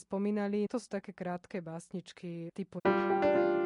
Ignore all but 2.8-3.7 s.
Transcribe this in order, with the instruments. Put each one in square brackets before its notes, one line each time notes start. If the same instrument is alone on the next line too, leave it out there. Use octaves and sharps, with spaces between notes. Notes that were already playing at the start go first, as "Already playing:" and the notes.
[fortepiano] G3 [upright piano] F4
[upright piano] G4
[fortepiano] D4
[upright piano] F4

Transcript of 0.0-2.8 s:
spomínali, to sú také krátke básničky typu